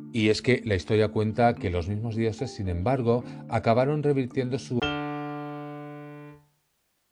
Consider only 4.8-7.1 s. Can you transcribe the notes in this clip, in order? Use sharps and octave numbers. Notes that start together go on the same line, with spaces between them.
D3 F6 E7 G7